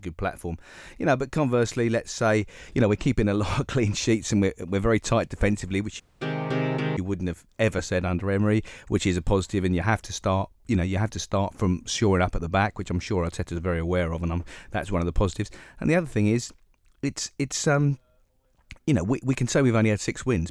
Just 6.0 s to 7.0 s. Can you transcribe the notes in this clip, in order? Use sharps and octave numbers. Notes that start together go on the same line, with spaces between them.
C3 D#3 G#3 G4
C3 D#3 G#3
C3 D#3 G#3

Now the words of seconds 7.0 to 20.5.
you wouldn't have ever said under Emery, which is a positive, and you have to start you know, you have to start from shoring up at the back, which I'm sure Arteta is very aware of, and I'm, that's one of the positives. And the other thing is, it's it's um you know, we, we can say we've only had six wins,